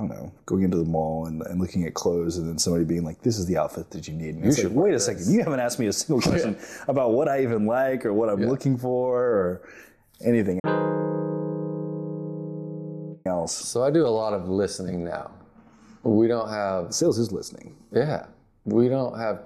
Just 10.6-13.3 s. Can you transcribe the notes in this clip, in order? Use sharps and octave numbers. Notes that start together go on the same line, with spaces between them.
D#3 F#3 D#4 G#4 B4 C5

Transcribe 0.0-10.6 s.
don't know, going into the mall and, and looking at clothes, and then somebody being like, "This is the outfit that you need." And it's should like, wait a wear second, you haven't asked me a single question about what I even like or what I'm looking for or anything